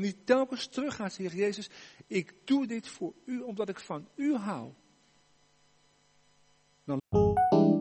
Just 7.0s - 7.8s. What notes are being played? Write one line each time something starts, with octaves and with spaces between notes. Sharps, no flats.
G#1 F2 G#3 G#4
F#5
E3 G3 G#3 D4 E4 G4